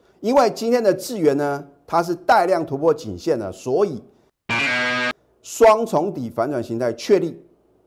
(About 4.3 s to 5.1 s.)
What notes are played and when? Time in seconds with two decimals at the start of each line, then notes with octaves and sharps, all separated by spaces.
4.50 A#2
4.59 C#3
4.66 B2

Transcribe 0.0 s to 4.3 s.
因为今天的智源呢，它是带量突破颈线的，所以